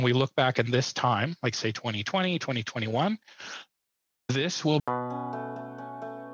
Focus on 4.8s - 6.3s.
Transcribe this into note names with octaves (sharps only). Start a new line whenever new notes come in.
B2 B4
C#4
A3
A3
C#4
A3